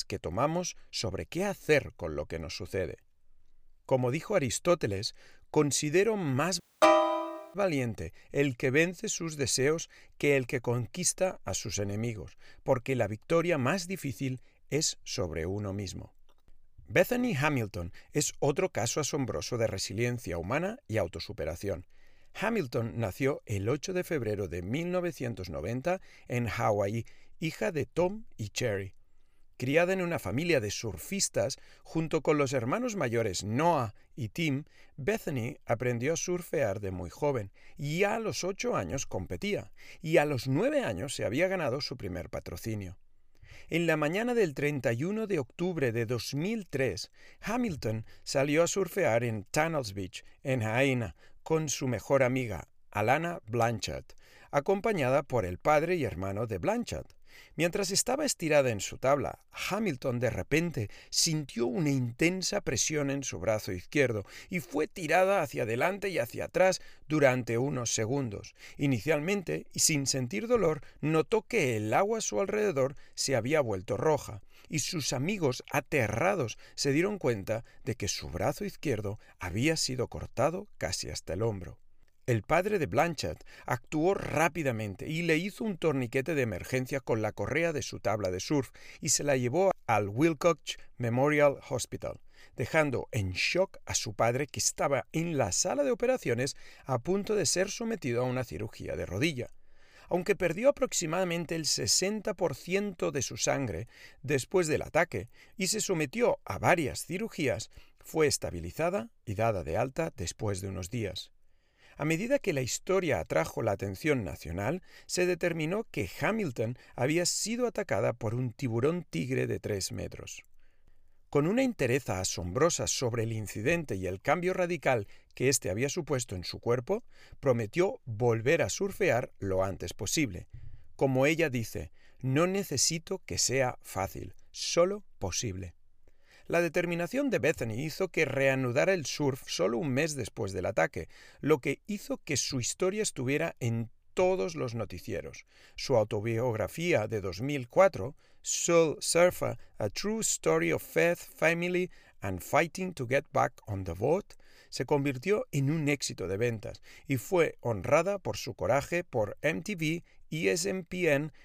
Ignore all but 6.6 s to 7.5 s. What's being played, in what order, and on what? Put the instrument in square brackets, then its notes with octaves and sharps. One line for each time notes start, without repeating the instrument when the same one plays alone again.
[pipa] E4 G4 D#5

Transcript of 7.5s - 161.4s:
valiente el que vence sus deseos que el que conquista a sus enemigos, porque la victoria más difícil es sobre uno mismo. Bethany Hamilton es otro caso asombroso de resiliencia humana y autosuperación. Hamilton nació el 8 de febrero de 1990 en Hawái, hija de Tom y Cherry. Criada en una familia de surfistas, junto con los hermanos mayores Noah y Tim, Bethany aprendió a surfear de muy joven y a los ocho años competía, y a los nueve años se había ganado su primer patrocinio. En la mañana del 31 de octubre de 2003, Hamilton salió a surfear en Tunnels Beach, en Haena, con su mejor amiga, Alana Blanchard, acompañada por el padre y hermano de Blanchard. Mientras estaba estirada en su tabla, Hamilton de repente sintió una intensa presión en su brazo izquierdo y fue tirada hacia adelante y hacia atrás durante unos segundos. Inicialmente, y sin sentir dolor, notó que el agua a su alrededor se había vuelto roja, y sus amigos, aterrados, se dieron cuenta de que su brazo izquierdo había sido cortado casi hasta el hombro. El padre de Blanchard actuó rápidamente y le hizo un torniquete de emergencia con la correa de su tabla de surf y se la llevó al Wilcox Memorial Hospital, dejando en shock a su padre que estaba en la sala de operaciones a punto de ser sometido a una cirugía de rodilla. aunque perdió aproximadamente el 60% de su sangre después del ataque y se sometió a varias cirugías, fue estabilizada y dada de alta después de unos días. A medida que la historia atrajo la atención nacional, se determinó que Hamilton había sido atacada por un tiburón tigre de tres metros. Con una entereza asombrosa sobre el incidente y el cambio radical que éste había supuesto en su cuerpo, prometió volver a surfear lo antes posible. Como ella dice, no necesito que sea fácil, solo posible. La determinación de Bethany hizo que reanudara el surf solo un mes después del ataque, lo que hizo que su historia estuviera en todos los noticieros. Su autobiografía de 2004, Soul Surfer, A True Story of Faith, Family and Fighting to Get Back on the Boat, se convirtió en un éxito de ventas y fue honrada por su coraje por MTV, ESPN